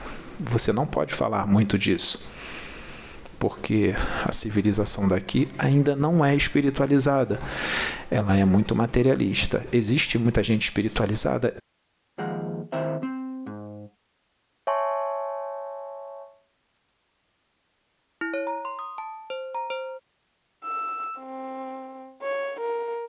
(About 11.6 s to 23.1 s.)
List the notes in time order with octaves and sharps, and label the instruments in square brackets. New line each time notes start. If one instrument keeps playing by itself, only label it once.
[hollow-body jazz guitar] D#2 F3 G#3 F#5
D#3 C4 E4 C5 E5
C4
G#2
[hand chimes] C#5 E5 G#5 A5 C6 C#6
[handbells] E4
C#5
A#5
C6
D#6
A5
C5
A#5
C5
[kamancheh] E6
C4
C#5
A#4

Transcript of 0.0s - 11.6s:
você não pode falar muito disso porque a civilização daqui ainda não é espiritualizada. Ela é muito materialista. Existe muita gente espiritualizada?